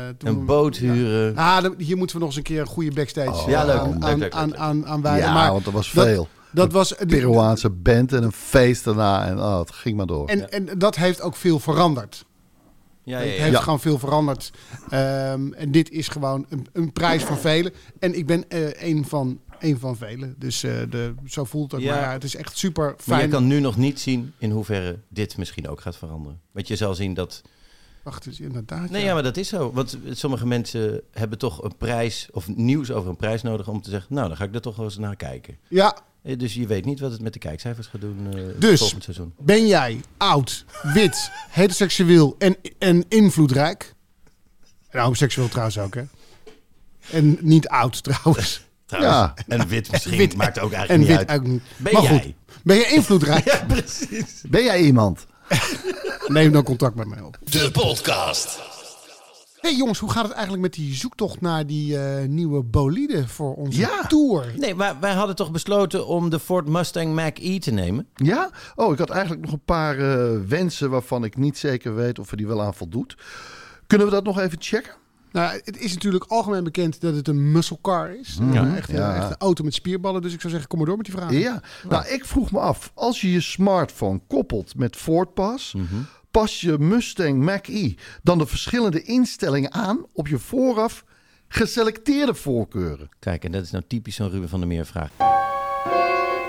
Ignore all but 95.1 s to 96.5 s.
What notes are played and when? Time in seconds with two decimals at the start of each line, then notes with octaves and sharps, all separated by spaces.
95.20 C#5 G5
95.86 F4 F#4 C5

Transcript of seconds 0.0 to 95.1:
toen- Een boot huren. Ja. Ah, hier moeten we nog eens een keer een goede backstage Oh, Ja, leuk. aan, Leuk, aan, leuk, leuk, aan, aan, aan wijden. Ja, maar want er was veel. dat was... die- Peruaanse band en een feest daarna. En oh, het ging maar door. En, en dat heeft ook veel veranderd. Ja, Het ja, heeft Ja. gewoon veel veranderd. Ehm, en dit is gewoon een, een prijs van velen. En ik ben eh een, van, een van velen. Dus eh, de, zo voelt het ook. Ja. Maar ja, het is echt super Maar fijn. je kan nu nog niet zien in hoeverre dit misschien ook gaat veranderen. Want je zal zien dat... Wacht eens, inderdaad. Nee, ja, maar dat is zo. Want sommige mensen hebben toch een prijs of nieuws over een prijs nodig om te zeggen... nou, dan ga ik er toch wel eens naar kijken. ja, Dus je weet niet wat het met de kijkcijfers gaat doen eh Dus- volgend seizoen. ben jij oud, wit, heteroseksueel en, en invloedrijk? En homoseksueel trouwens ook, hè? En niet oud trouwens. Trouwens, Ja. En wit misschien Wit- maakt ook En eigenlijk wit niet uit. ook niet. Ben maar jij? goed, ben je invloedrijk? Precies. Ben jij iemand? Neem dan contact met mij op. De podcast. Hey jongens, hoe gaat het eigenlijk met die zoektocht naar die eh, nieuwe bolide voor onze Ja. tour? Nee, maar wij hadden toch besloten om de Ford Mustang Mach-E te nemen? Ja? Oh, ik had eigenlijk nog een paar eh, wensen waarvan ik niet zeker weet of er die wel aan voldoet. Kunnen we dat nog even checken? Nou, het is natuurlijk algemeen bekend dat het een muscle car is. Een echte, Ja. echte auto met spierballen. Dus ik zou zeggen, kom maar door met die vraag. Ja. Nou, ik vroeg me af, als je je smartphone koppelt met FordPass, pas je Mustang Mach-E dan de verschillende instellingen aan op je vooraf geselecteerde voorkeuren? Kijk, en dat is nou typisch zo'n Ruben van der Meer vraag.